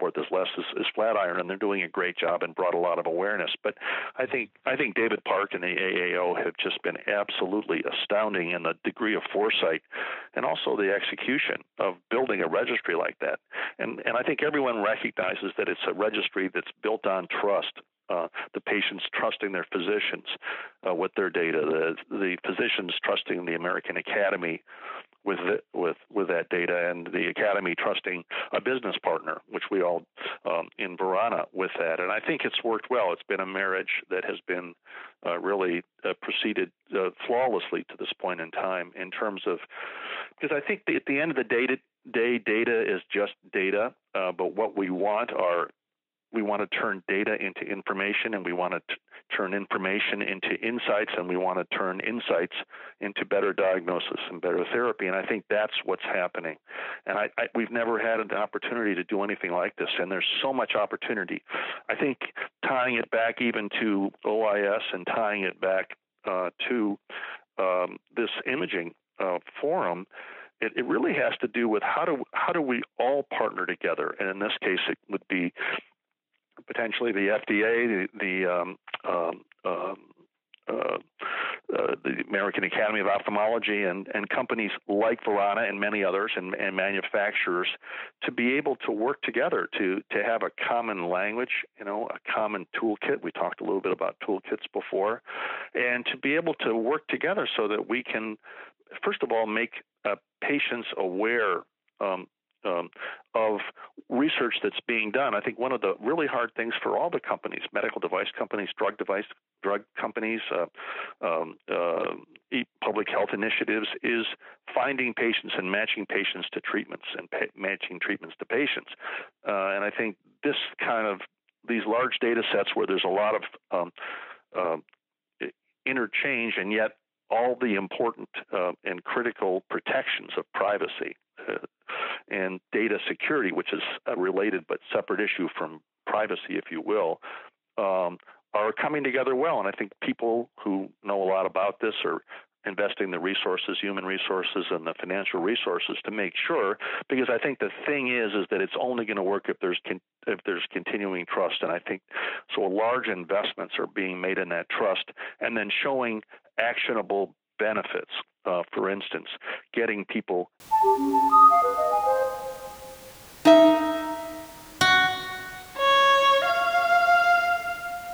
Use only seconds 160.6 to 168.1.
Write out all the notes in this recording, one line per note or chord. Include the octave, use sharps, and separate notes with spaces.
A5
G4
C#4
A5
D#6
F5
B4
D#5
G#5
C5
D#4 E5
F#4
C#5
F5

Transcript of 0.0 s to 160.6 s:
forth is less is, is Flatiron, and they're doing a great job and brought a lot of awareness. But I think I think David Parke and the AAO have just been absolutely astounding in the degree of foresight and also the execution of building a registry like that. And and I think everyone recognizes that it's a registry that's built on trust uh, the patients trusting their physicians uh, with their data, the the physicians trusting the American Academy with with with that data, and the Academy trusting a business partner, which we all um, in Verana with that. And I think it's worked well. It's been a marriage that has been uh, really uh, proceeded uh, flawlessly to this point in time in terms of because I think at the end of the day, day data is just data, uh, but what we want are we want to turn data into information and we want to t- turn information into insights and we want to turn insights into better diagnosis and better therapy. And i think that's what's happening. And I, I, we've never had an opportunity to do anything like this. And there's so much opportunity. I think tying it back even to ois and tying it back uh, to um, this imaging uh, forum it, it really has to do with how do how do we all partner together? And in this case it would be potentially the FDA, the, the um, um, um, uh, uh, the American Academy of Ophthalmology and, and companies like Verana and many others and, and, manufacturers to be able to work together to to have a common language, you know, a common toolkit. We talked a little bit about toolkits before, and to be able to work together so that we can, first of all, make uh, patients aware um, um, of research that's being done. I think one of the really hard things for all the companies, medical device companies, drug device drug companies, uh, um, uh, public health initiatives, is finding patients and matching patients to treatments and pa- matching treatments to patients. Uh, and I think this kind of these large data sets where there's a lot of um, uh, interchange and yet all the important uh, and critical protections of privacy and data security, which is a related but separate issue from privacy, if you will, um, are coming together well. And I think people who know a lot about this are investing the resources, human resources, and the financial resources to make sure. Because I think the thing is, is that it's only going to work if there's con- if there's continuing trust. And I think so. Large investments are being made in that trust, and then showing actionable benefits. Uh, for instance, getting people